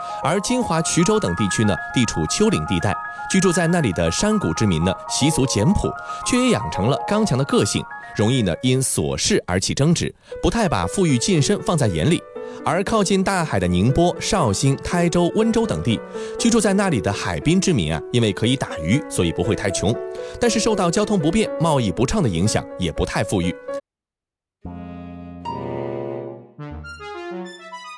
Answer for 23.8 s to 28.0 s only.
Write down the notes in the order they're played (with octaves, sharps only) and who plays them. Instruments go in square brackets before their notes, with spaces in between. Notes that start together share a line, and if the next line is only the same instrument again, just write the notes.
[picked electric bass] F2 [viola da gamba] G#3
[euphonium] C#2 [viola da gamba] B2 G3 A#3 [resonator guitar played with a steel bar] A#5
[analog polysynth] D3
D#2
F6
G#4
F4
F#3
A6
E5
B5
D#6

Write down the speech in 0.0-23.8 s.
而金华、衢州等地区呢，地处丘陵地带，居住在那里的山谷之民呢，习俗简朴，却也养成了刚强的个性，容易呢因琐事而起争执，不太把富裕晋升放在眼里。而靠近大海的宁波、绍兴、台州、温州等地，居住在那里的海滨之民啊，因为可以打鱼，所以不会太穷。但是受到交通不便、贸易不畅的影响，也不太富裕。